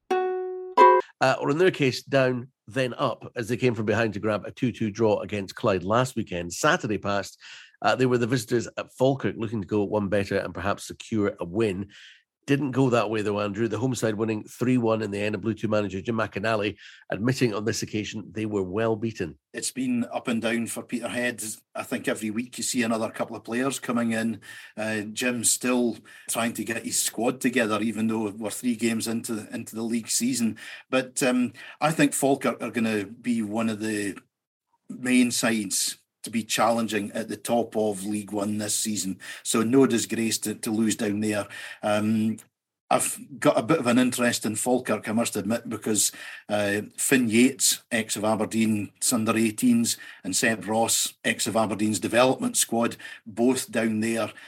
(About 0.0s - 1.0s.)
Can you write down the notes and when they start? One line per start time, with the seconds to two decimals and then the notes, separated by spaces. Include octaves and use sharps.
0.11 F#4
0.77 F#4 G#4 C5 B5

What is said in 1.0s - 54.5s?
Uh, or in their case, down, then up, as they came from behind to grab a 2 2 draw against Clyde last weekend. Saturday passed. Uh, they were the visitors at Falkirk looking to go one better and perhaps secure a win. Didn't go that way though, Andrew. The home side winning 3 1 in the end of Blue Toon manager Jim McInally admitting on this occasion they were well beaten. It's been up and down for Peterhead. I think every week you see another couple of players coming in. Uh, Jim's still trying to get his squad together, even though we're three games into into the league season. But um, I think Falkirk are going to be one of the main sides to be challenging at the top of League One this season. So no disgrace to, to lose down there. Um, I've got a bit of an interest in Falkirk, I must admit, because uh, Finn Yates, ex of Aberdeen under 18s, and Seb Ross, ex of Aberdeen's development squad, both down there.